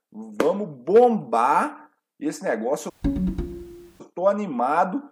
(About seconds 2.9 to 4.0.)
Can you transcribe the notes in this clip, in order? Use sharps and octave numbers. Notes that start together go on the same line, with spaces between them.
C#4
F#3
E4
F4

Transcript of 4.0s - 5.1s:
Eu tô animado.